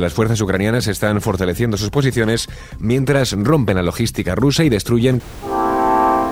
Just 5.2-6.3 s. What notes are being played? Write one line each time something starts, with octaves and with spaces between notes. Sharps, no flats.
A3 A#3 C4 E4 G4 A4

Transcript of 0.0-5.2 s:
las fuerzas ucranianas están fortaleciendo sus posiciones mientras rompen la logística rusa y destruyen